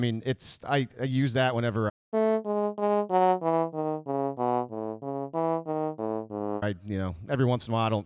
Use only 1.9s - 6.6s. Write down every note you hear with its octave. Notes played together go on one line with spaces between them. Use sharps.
A3
G#3
G#3
F#3
E3
D#3
C#3
B2
A2
C#3
E3
D#3
A2
G#2